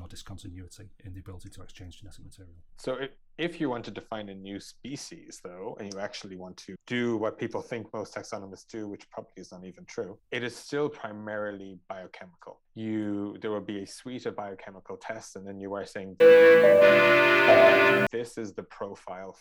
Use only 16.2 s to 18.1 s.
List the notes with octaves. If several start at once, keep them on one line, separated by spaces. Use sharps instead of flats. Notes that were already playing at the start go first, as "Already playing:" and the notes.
Already playing: E3 A3 E4 B4
D5
C3 G#3 D4 F4
E5